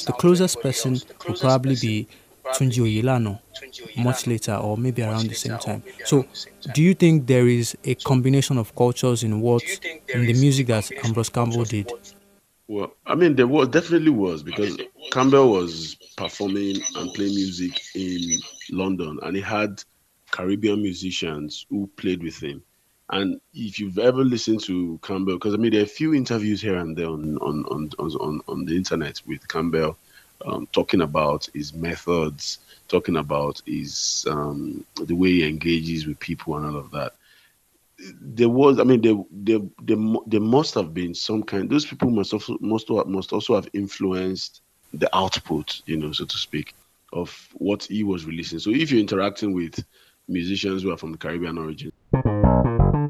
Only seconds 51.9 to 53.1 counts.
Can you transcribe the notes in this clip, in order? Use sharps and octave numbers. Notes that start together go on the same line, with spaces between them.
C3
G#2
B1
A#2
F#1
D3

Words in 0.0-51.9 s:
The closest person else. The will probably person be probably Tunji Oyelana much later or maybe around the same time. So, around the same time. do you think there is a combination of cultures in what Do you think there in the music that combination Ambrose Campbell did? Well, I mean, there was definitely was because Campbell was performing and playing music in London, and he had Caribbean musicians who played with him. And if you've ever listened to Campbell, because I mean, there are a few interviews here and there on on on on, on, the internet with Campbell, um, talking about his methods, talking about his um, the way he engages with people and all of that. There was i mean there, there there there must have been some kind those people must also must must also have influenced the output you know so to speak of what he was releasing. So if you're interacting with musicians who are from the caribbean origin.